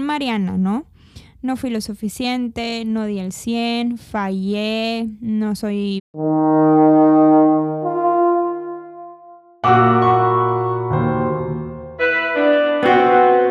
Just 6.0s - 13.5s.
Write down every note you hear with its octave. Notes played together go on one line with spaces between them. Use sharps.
D#3
F4
A#2 F#4 F#5 D6 E6
F#5 B5 C#6
D#2 C5
E4 B4
B3 D4
B3 C4 F#4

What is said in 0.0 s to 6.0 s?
Mariana, ¿no? No fui lo suficiente, no di el 100, fallé, no soy